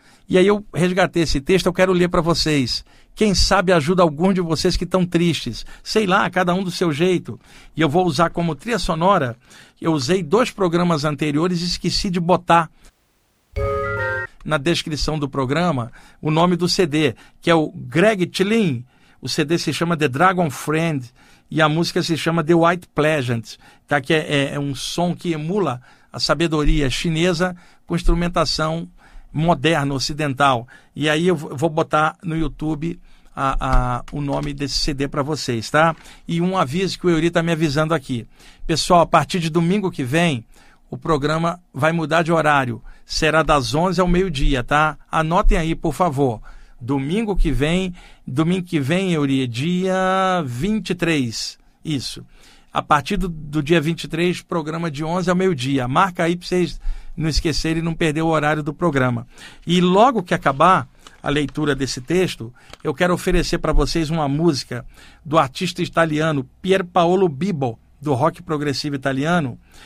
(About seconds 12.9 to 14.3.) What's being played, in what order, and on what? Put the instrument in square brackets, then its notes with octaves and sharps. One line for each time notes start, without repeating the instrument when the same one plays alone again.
[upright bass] F2 G#2 [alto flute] G#4 [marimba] C#5
[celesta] F6 B6
[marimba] F#2 [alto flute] C5 [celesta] F6 A#6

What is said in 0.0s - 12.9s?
E aí eu resgatei esse texto, eu quero ler para vocês. Quem sabe ajuda algum de vocês que estão tristes. Sei lá, cada um do seu jeito. E eu vou usar como trilha sonora. Eu usei dois programas anteriores e esqueci de botar